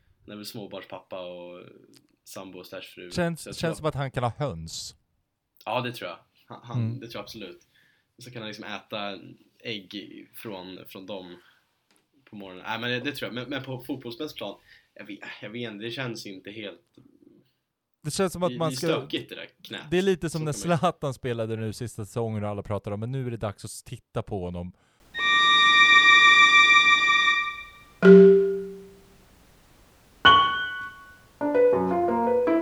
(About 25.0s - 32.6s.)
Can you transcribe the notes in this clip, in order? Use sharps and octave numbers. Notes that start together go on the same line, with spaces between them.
D6 A#6
F#3 G4
C#6 F#6 F#7 G7
D4
B4
F#2
F4
A#3
B4
E4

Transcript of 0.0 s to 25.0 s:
han är väl småbarnspappa och sambo slash fru. Känns, tror känns som att han kan ha höns. Ja, det tror jag. Han, han, Mm. Det tror jag absolut. Så kan han liksom äta ägg från, från dem på morgonen. Nej, men det, det tror jag. Men, men på fotbollsspelsplan, jag vet, jag vet inte, det känns inte helt... Det känns som att det, man det är ska... stökigt det där knät. Det är lite som Så när Zlatan spelade nu sista säsongen och alla pratar om men nu är det dags att titta på honom.